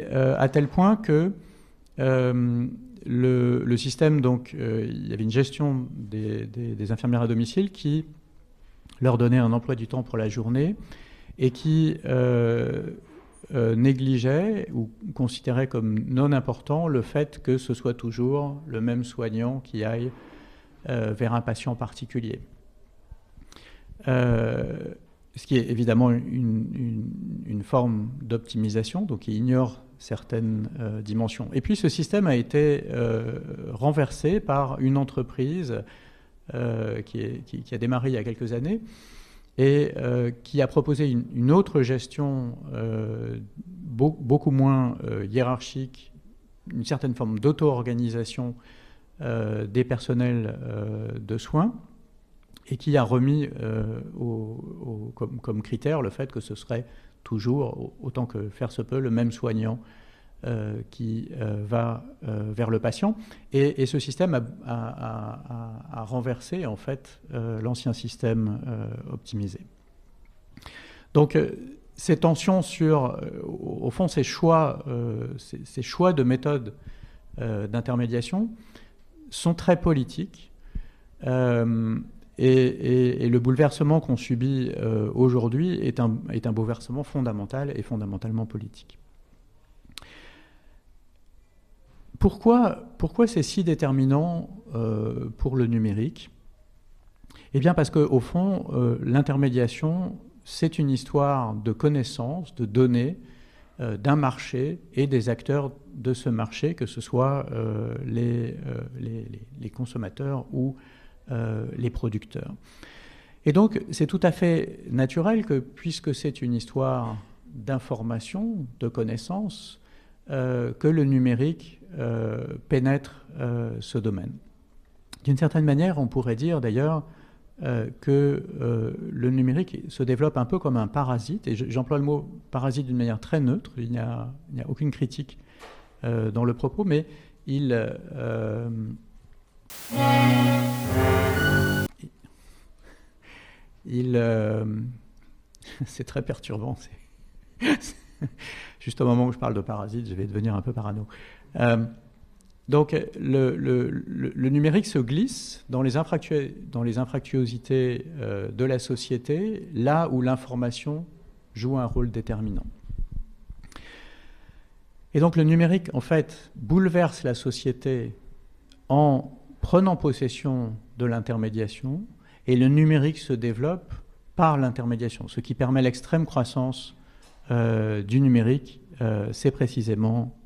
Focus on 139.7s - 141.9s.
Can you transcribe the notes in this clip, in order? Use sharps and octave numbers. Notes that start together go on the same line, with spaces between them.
B2 C#4
G#1 F2 C3
G1 F#6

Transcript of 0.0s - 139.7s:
à tel point que le, système, donc, euh, il y avait une gestion des, infirmières à domicile qui leur donnait un emploi du temps pour la journée et qui euh, euh, négligeait ou considérait comme non important le fait que ce soit toujours le même soignant qui aille vers un patient particulier. ce qui est évidemment une, forme d'optimisation, donc il ignore certaines euh, dimensions. Et puis ce système a été euh, renversé par une entreprise euh, qui, qui, a démarré il y a quelques années et qui a proposé une, autre gestion beaucoup moins hiérarchique, une certaine forme d'auto-organisation des personnels de soins et qui a remis comme, comme, critère le fait que ce serait toujours, autant que faire se peut, le même soignant euh, qui euh, va euh, vers le patient. Et, ce système a, renversé en fait l'ancien système optimisé. Donc ces tensions sur, au fond, ces choix, ces, choix de méthodes d'intermédiation sont très politiques. Et, le bouleversement qu'on subit euh, aujourd'hui est un, bouleversement fondamental et fondamentalement politique. Pourquoi, c'est si déterminant euh, pour le numérique? Eh bien parce qu'au fond, euh, l'intermédiation, c'est une histoire de connaissances, de données, d'un marché et des acteurs de ce marché, que ce soit les, les, les, consommateurs ou euh, les producteurs. Et donc, c'est tout à fait naturel que, puisque c'est une histoire d'information, de connaissance, euh, que le numérique euh, pénètre ce domaine. D'une certaine manière, on pourrait dire d'ailleurs que le numérique se développe un peu comme un parasite, et j'emploie le mot parasite d'une manière très neutre, il n'y a, aucune critique dans le propos, mais il